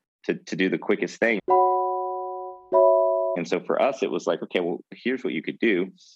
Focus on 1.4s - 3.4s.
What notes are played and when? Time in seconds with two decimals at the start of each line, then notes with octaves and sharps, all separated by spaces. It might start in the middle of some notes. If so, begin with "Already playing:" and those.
1.48 F#4 C#5 F#5 B5
2.72 F#4 C#5 E5 B5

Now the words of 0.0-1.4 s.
to to do the quickest thing.